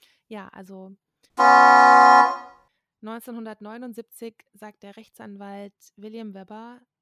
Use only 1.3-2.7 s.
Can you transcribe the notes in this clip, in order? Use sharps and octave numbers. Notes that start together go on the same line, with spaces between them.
B3 C#4 F4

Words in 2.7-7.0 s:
1979 sagt der Rechtsanwalt William Weber,